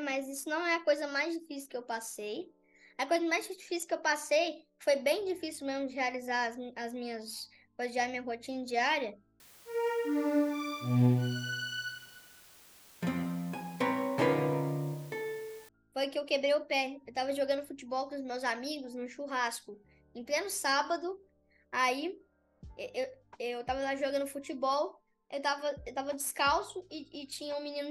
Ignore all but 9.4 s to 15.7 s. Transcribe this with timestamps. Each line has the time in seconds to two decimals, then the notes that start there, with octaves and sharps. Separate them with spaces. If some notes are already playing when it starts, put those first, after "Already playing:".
9.65 A#4
10.03 D4
10.45 D6
10.80 B2
11.16 F#6
13.02 F3 C4
13.53 G#5
13.80 C4 B4 C#5 A#5
14.18 D3 C#4 D#4 F4 A#4 B4
15.12 A4